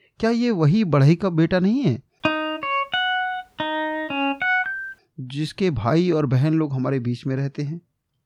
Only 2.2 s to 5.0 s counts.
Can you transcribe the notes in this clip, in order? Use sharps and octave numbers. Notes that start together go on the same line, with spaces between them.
D#4
C#5
F#5
D#4
C#4
F#5
G6